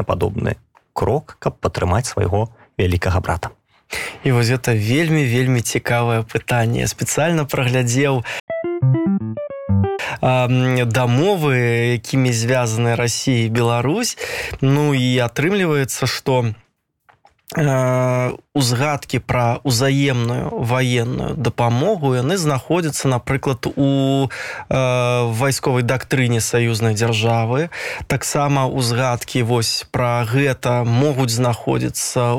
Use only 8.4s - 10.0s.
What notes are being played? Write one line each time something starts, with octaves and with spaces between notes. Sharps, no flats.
E5
F4
C3
E4
G3
A2
D5
C#5
G2
G4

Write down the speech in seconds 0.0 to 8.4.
падобны крок каб падтрымаць свайго вялікага брата. І вось это вельмі вельмі цікавае пытанне. Спецыяльна праглядзеў